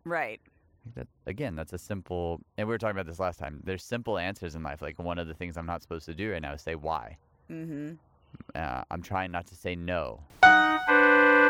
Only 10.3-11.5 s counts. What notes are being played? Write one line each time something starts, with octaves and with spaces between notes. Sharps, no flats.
D#4 F#5
D4 B4 C5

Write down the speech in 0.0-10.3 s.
Right. That again, that's a simple and we were talking about this last time. There's simple answers in life. Like one of the things I'm not supposed to do right now is say why. Mm-hmm. Uh, I'm trying not to say no.